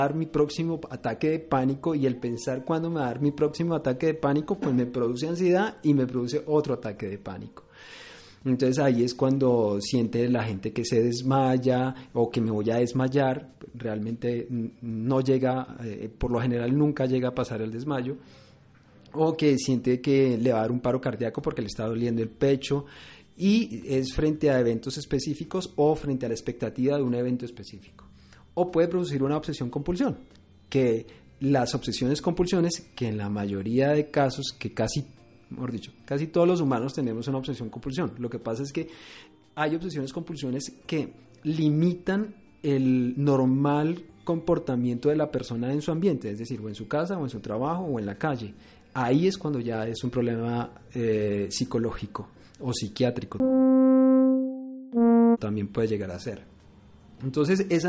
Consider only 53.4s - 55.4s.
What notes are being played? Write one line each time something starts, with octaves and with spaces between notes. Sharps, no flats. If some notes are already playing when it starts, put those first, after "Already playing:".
Already playing: C4
A#3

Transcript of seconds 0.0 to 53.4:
dar mi próximo ataque de pánico y el pensar cuándo me va a dar mi próximo ataque de pánico, pues me produce ansiedad y me produce otro ataque de pánico. Entonces ahí es cuando siente la gente que se desmaya o que me voy a desmayar. Realmente no llega, eh, por lo general nunca llega a pasar el desmayo. O que siente que le va a dar un paro cardíaco porque le está doliendo el pecho. Y es frente a eventos específicos o frente a la expectativa de un evento específico. O puede producir una obsesión compulsión, que las obsesiones compulsiones, que en la mayoría de casos, que casi mejor dicho, casi todos los humanos tenemos una obsesión compulsión. Lo que pasa es que hay obsesiones compulsiones que limitan el normal comportamiento de la persona en su ambiente, es decir, o en su casa, o en su trabajo, o en la calle. Ahí es cuando ya es un problema eh, psicológico o psiquiátrico,